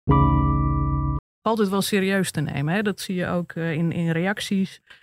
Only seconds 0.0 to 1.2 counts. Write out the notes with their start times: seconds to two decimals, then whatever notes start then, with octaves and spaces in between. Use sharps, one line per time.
0.07 A1 D2 C#3 D#4 B5 D6